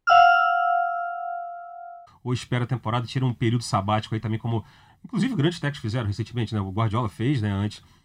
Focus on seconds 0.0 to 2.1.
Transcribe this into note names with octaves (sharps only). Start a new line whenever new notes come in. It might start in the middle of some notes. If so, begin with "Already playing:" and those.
F5 F#5 E6 F6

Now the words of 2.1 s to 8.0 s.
ou espera a temporada, tira um período sabático aí também, como inclusive grandes técnicos fizeram recentemente, né? O Guardiola fez, né, antes